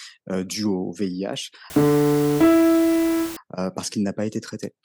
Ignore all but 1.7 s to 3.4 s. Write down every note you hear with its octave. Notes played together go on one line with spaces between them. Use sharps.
D3
E4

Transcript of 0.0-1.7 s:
euh, dû au VIH